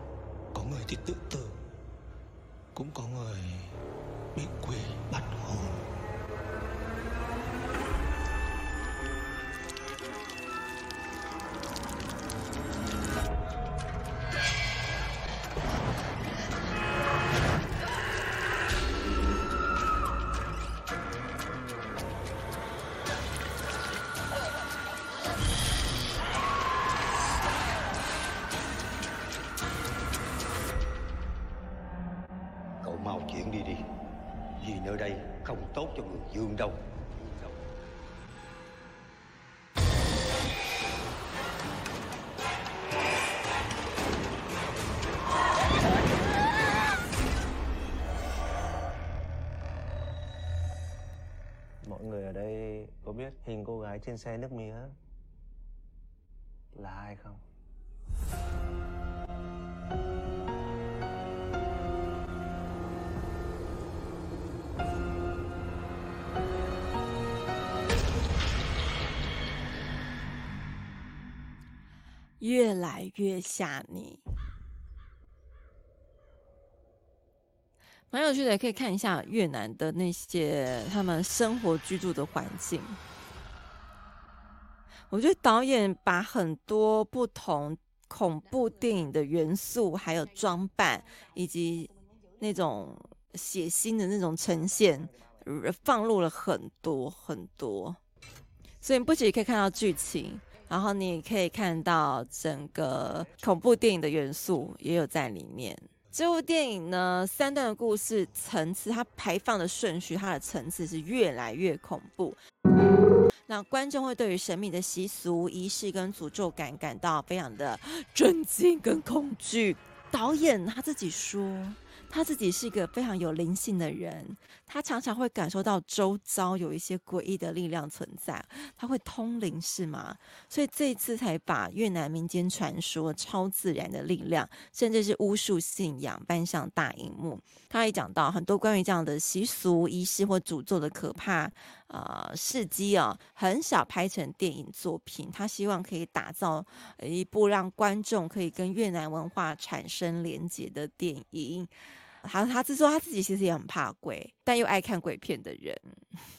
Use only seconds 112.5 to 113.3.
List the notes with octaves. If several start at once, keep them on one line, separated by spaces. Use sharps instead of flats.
G2 D3 F#3 B3 F#4
G4
G#4
A4
A#4